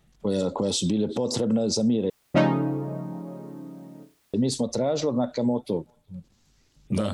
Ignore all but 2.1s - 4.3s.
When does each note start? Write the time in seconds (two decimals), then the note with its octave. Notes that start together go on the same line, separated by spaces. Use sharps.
2.34 C#3 F3 G3 A3 C#4 D#4